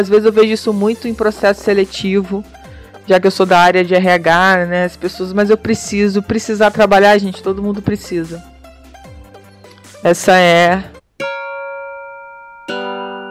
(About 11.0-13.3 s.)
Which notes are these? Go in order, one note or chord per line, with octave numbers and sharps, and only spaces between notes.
C#5 A#5 F6 D7
G3 B3 F#6 F7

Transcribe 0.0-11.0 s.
Às vezes eu vejo isso muito em processo seletivo, já que eu sou da área de RH, né? As pessoas, mas eu preciso, precisar trabalhar, gente, todo mundo precisa. Essa é